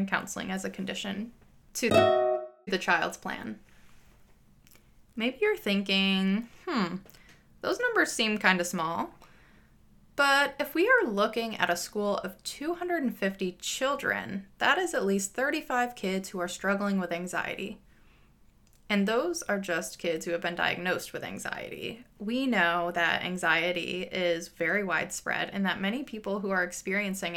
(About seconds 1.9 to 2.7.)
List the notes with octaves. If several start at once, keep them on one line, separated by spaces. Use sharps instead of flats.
F#4 D#5 E5